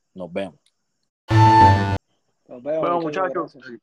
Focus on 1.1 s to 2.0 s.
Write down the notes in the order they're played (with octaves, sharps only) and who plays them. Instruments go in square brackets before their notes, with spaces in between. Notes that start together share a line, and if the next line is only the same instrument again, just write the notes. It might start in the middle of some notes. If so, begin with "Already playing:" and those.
[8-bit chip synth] A2 [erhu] A5
[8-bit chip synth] G2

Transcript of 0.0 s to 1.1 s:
Nos vemos.